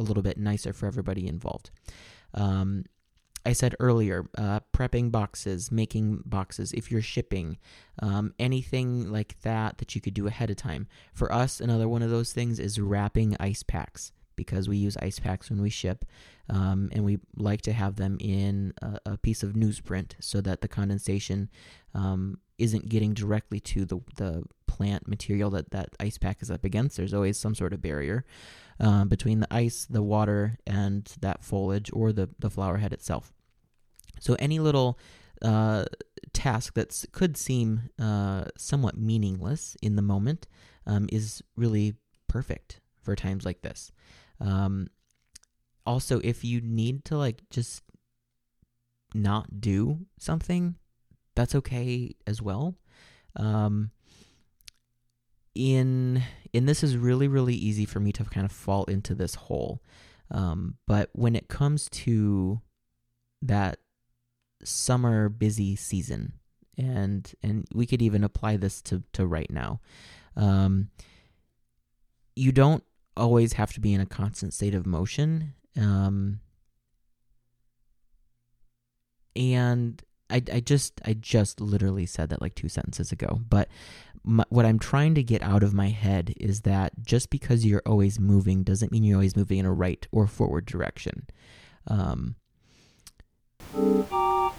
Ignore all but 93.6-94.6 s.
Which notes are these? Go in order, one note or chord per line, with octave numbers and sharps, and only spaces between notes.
G3 C4 D4 G#4 A4
F#4 G5 A#5 D6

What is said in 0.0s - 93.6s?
a little bit nicer for everybody involved. I said earlier, uh, prepping boxes, making boxes, if you're shipping, um, anything like that that you could do ahead of time. For us, another one of those things is wrapping ice packs because we use ice packs when we ship, um, and we like to have them in a, a, piece of newsprint so that the condensation um, isn't getting directly to the the plant material that that ice pack is up against. There's always some sort of barrier um, between the ice, the water, and that foliage or the the flower head itself. So any little uh, task that could seem uh, somewhat meaningless in the moment um, is really perfect for times like this. Um, also, if you need to like just not do something, that's okay as well. Um, in in this is really really easy for me to kind of fall into this hole. Um, but when it comes to that summer busy season, and and we could even apply this to to right now. Um, you don't always have to be in a constant state of motion. Um, and I, I just I just literally said that like two sentences ago. But my, what I'm trying to get out of my head is that just because you're always moving doesn't mean you're always moving in a right or forward direction. Um,